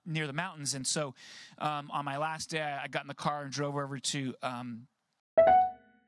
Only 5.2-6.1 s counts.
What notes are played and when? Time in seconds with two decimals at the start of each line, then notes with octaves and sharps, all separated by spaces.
5.38 E5
5.47 F#5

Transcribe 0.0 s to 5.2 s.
near the mountains. And so um, on my last day, I got in the car and drove over to um,